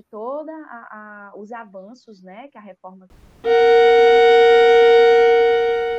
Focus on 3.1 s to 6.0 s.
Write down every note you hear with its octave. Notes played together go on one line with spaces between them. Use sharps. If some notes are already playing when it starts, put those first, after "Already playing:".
A#4 F#5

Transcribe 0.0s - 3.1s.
todos os avanços né, que a reforma